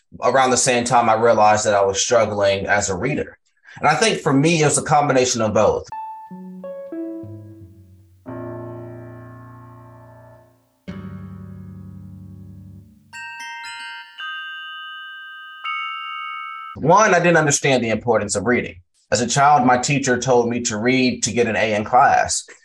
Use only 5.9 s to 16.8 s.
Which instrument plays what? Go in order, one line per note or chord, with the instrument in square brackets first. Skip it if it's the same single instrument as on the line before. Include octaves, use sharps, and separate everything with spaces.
[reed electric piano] A5
F#3
C#5
E4
G#2
F#2
[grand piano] A#1 F2
[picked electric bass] D2 G2 F#3 G3
[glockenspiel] A#5 G6 A#6 E7 F7
A#5 A#6 C7 G7
F6 A6 D#7 F7 F#7
G6 F7 F#7
[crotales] D#6 G6 F7 F#7
D#6 E6 C#7 F7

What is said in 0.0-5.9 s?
around the same time I realized that I was struggling as a reader. And I think for me, it was a combination of both.